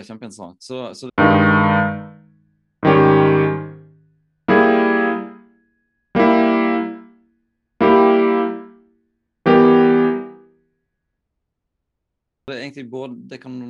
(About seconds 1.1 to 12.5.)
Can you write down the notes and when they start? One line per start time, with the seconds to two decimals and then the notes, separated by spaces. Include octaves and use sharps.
1.18 G2 D#3 G#3 D#4
2.83 G#2 D#3 G3 C#4 G4
4.48 G3 A#3 E4 G#4
6.15 G3 A#3 E4
7.81 G3 A#3 E4 G4
9.46 E3 G3 B3 G4 A#4